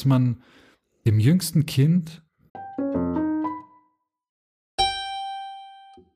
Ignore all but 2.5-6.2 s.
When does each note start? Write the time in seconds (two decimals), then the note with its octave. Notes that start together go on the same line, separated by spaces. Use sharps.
2.55 G5
2.78 C#4
2.94 F2
3.16 D#4
3.44 B5
4.79 G5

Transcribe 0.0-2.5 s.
man dem jüngsten Kind